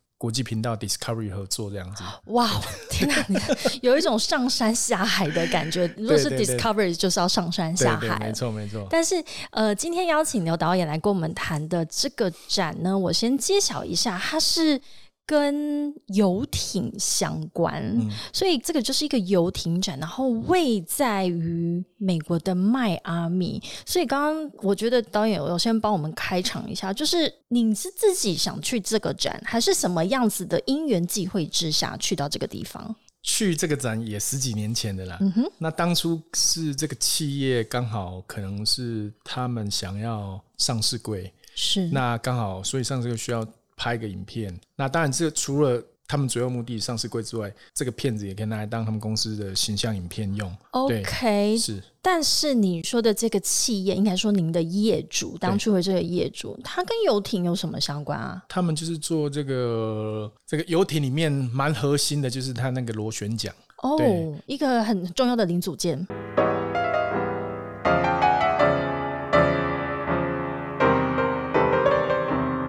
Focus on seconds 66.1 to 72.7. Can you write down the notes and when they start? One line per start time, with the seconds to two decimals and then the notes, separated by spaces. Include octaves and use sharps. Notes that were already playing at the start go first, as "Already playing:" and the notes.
Already playing: G#2 E3 G3 B3
66.37 G#2 E3 G3 B3 C#5 D#5
66.75 F5
66.84 E5
66.94 D#5 F5
67.11 G#2 E3 G3 B3
67.85 E2 C#3 F3 D#5 F5
68.04 G5 A5
68.22 F#5 G#5
68.41 E5 F#5
68.58 E2 C#3 F3 D5 E5
69.33 E2 C#3 F3 D5 E5
70.07 E2 C#3 F3
70.80 E2 C3 D#3 G3 C4 A#4 C5
71.18 A#4 C5
71.54 E2 C3 D#3 G3 C4 A4 B4
71.72 A#4 C5
71.86 C#5
71.91 C5 D5
72.10 C5 D5
72.28 E2 C3 D#3 G3 C4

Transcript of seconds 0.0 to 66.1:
国际频道 Discovery 合作这样子。哇，天哪，有一种上山下海的感觉。如果是 Discovery，就是要上山下海，没错没错。但是呃，今天邀请刘导演来跟我们谈的这个展呢，我先揭晓一下，它是。跟游艇相关，所以这个就是一个游艇展，然后位在于美国的迈阿密。所以刚刚我觉得导演有先帮我们开场一下，就是你是自己想去这个展，还是什么样子的因缘际会之下去到这个地方？去这个展也十几年前的啦。嗯哼，那当初是这个企业刚好可能是他们想要上市柜，是那刚好所以上这个需要。拍个影片，那当然这除了他们主要目的上市柜之外，这个片子也可以拿来当他们公司的形象影片用。OK，是。但是你说的这个企业，应该说您的业主当初的这个业主，他跟游艇有什么相关啊？他们就是做这个这个游艇里面蛮核心的，就是它那个螺旋桨。哦，一个很重要的零组件。